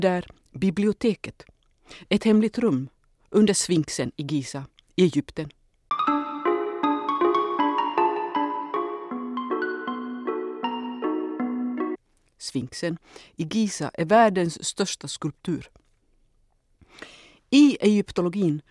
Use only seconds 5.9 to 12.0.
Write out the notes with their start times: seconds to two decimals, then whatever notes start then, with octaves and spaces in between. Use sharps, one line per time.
5.91 D6
5.99 D#6
6.07 D4 E6
6.45 F4 G#4
6.83 D4 D#6
7.09 C#6
7.21 F4 G#4
7.35 C#6
7.59 D4 B5
7.78 A#5
7.98 F4 G#4 A5
8.16 A5
8.35 D4 B5
8.74 F4 G#4 C#6
9.11 B3
9.37 C6
9.50 D#4 F#4 A4
9.62 F#6
9.87 B3 C6
10.25 D#4 F#4 A4
10.63 B3 A#5
11.02 D#4 F#4 A4
11.40 B3
11.78 D#4 F#4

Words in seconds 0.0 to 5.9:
där biblioteket. Ett hemligt rum under sfinxen i Giza i Egypten.